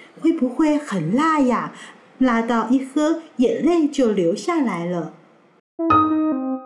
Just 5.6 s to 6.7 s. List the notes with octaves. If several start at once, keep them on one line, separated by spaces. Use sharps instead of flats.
E4
D#4 D#6
D#4
C4